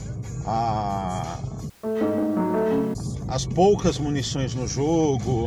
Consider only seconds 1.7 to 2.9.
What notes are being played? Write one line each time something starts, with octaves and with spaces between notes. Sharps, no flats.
A3
G#2
G#2
F#3
A3
C#3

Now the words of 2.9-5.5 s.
as poucas munições no jogo.